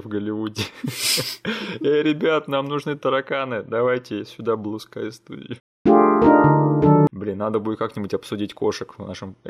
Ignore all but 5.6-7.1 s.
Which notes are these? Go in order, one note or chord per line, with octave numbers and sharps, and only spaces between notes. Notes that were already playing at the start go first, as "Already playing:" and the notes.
A3 D4 F4 G4 G#4
D4 D#4 F4 A#4
D3
D#3 F#3 D4 A4